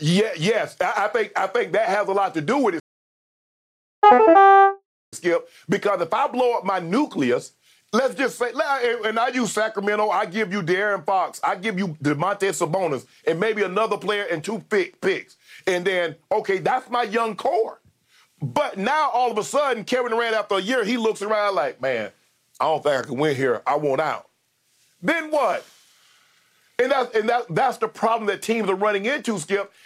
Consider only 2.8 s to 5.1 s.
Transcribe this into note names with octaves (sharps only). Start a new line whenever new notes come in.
G#4
B3
A4
E4
G4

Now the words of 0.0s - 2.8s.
Yeah, yes, I, I think I think that has a lot to do with it,